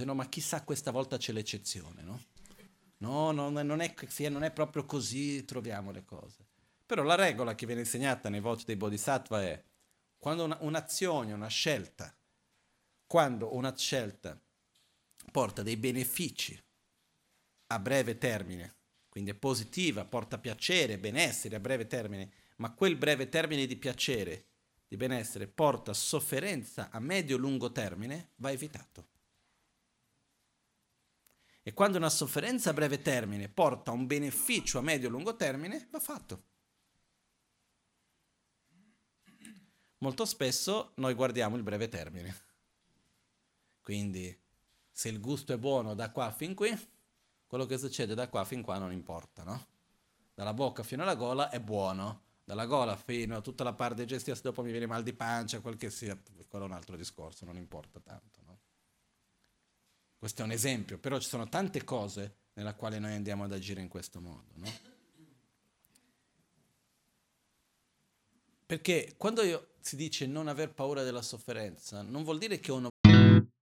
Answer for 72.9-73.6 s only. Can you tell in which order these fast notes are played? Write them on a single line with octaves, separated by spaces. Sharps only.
G#2 E3 B2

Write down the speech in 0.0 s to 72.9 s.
No, ma chissà questa volta c'è l'eccezione, no? No, no non, è, non è proprio così, troviamo le cose. Però la regola che viene insegnata nei voti dei Bodhisattva è quando una, un'azione, una scelta, quando una scelta porta dei benefici a breve termine, quindi è positiva, porta piacere, benessere a breve termine, ma quel breve termine di piacere, di benessere, porta sofferenza a medio-lungo termine, va evitato. E quando una sofferenza a breve termine porta un beneficio a medio-lungo termine, va fatto. Molto spesso noi guardiamo il breve termine. Quindi se il gusto è buono da qua fin qui, quello che succede da qua fin qua non importa, no? Dalla bocca fino alla gola è buono, dalla gola fino a tutta la parte digestiva, se dopo mi viene mal di pancia, quel che sia, quello è un altro discorso, non importa tanto, no? Questo è un esempio, però ci sono tante cose nella quale noi andiamo ad agire in questo modo, no? Perché quando io, si dice non aver paura della sofferenza, non vuol dire che uno